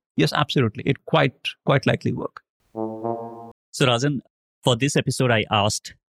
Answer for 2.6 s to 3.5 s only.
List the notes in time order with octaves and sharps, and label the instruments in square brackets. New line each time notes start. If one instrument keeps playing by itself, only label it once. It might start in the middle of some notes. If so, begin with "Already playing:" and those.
[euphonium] A2
A#2